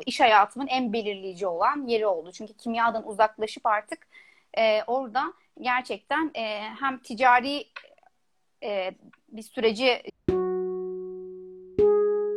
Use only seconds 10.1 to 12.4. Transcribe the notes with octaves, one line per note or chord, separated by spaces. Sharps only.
F#4
G#4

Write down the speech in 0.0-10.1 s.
İş hayatımın en belirleyici olan yeri oldu. Çünkü kimyadan uzaklaşıp artık e, orada gerçekten e, hem ticari e, bir süreci